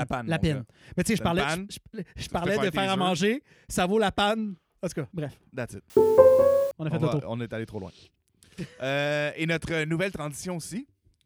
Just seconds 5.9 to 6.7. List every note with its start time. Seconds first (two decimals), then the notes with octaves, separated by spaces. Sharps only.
5.97 A4
6.18 C5
6.39 C#5